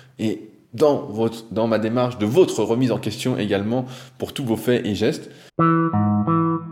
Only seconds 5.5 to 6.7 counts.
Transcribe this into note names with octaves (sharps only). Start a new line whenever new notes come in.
E3
G#2
E3